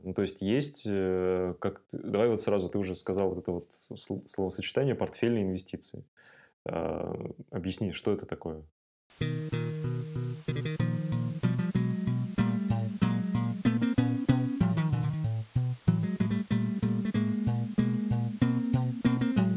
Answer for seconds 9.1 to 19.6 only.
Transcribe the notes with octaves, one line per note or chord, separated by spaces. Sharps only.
B2 D#3
A#2 D#3
B2
B2
B2 D#3
D3
D#3
A#2 D#3 F3
A#2
B2 F3 G3
F3 G3
B2 F#3 G#3
B2
A#2 G3 A3
A2
A#2 F#3 G#3
A#2
A#2 A3 B3
A#3 C4
A#2 B3 C#4
B2 B3 C#4
A2 F3 G3
D#3 F3
A#2 D3 E3
D3
D#3
A2
B2
A2 E3 F#3
F#3 G#3
A2 F#3 G#3
G3 A3
A#2 G3 A3
A#2 G3 A3
A3
A2 G#3 A#3
A#2
B2 G#3 A#3
A#2
B2 A#3 C4
B2
B2 A#3 C4
A#3 C4
A2 F#3 G#3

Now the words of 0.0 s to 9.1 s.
Ну, то есть есть, э, как, давай вот сразу, ты уже сказал вот это вот словосочетание портфельные инвестиции. А, объясни, что это такое?